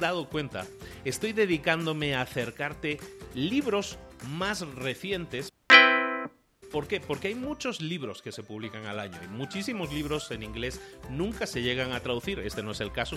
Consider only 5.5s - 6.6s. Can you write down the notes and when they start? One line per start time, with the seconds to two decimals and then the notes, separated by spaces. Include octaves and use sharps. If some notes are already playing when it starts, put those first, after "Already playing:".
5.70 C4 E4 B4 G5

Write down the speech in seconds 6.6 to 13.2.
¿Por qué? Porque hay muchos libros que se publican al año y muchísimos libros en inglés nunca se llegan a traducir. Este no es el caso,